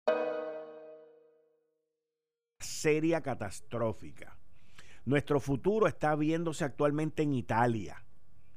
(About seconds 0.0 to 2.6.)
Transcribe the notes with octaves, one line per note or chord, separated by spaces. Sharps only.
D#3 B4 D#5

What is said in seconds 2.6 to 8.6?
seria catastrófica. Nuestro futuro está viéndose actualmente en Italia.